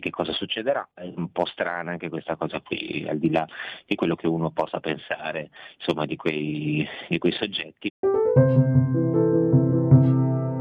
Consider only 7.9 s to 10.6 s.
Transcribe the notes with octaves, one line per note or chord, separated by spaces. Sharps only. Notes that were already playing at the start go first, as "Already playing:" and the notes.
G4
A4
B4
C3 C5
C3
C3
E3
E3 A4
E3
C3
E3
C3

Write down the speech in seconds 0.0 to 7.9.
che cosa succederà. È un po' strana anche questa cosa qui, al di là di quello che uno possa pensare insomma, di, quei, di, quei, soggetti,